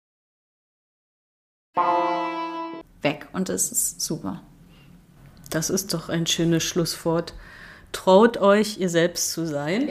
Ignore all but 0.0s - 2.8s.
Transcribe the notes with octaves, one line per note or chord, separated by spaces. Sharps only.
F3 E4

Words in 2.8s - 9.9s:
weg und das ist super. Das ist doch ein schönes Schlusswort. Traut euch, ihr selbst zu sein.